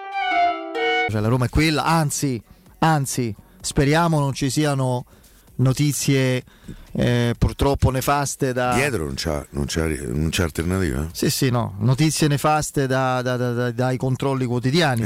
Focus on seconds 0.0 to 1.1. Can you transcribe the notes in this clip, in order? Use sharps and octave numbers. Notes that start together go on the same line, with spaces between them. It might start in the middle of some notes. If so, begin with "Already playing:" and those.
Already playing: G4
G5
F#5
E4 F5
A#4 F#5 G5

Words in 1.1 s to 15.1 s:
cioè la Roma è quella, anzi, anzi, speriamo non ci siano notizie eh, purtroppo nefaste da Dietro non c'ha, non c'ha, non c'ha alternativa. eh? sì, sì, no, notizie nefaste da- da- da- da- dai controlli quotidiani, Eh.